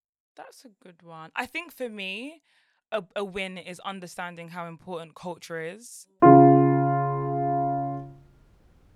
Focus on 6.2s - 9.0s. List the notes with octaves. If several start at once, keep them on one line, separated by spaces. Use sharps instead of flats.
C#3 F4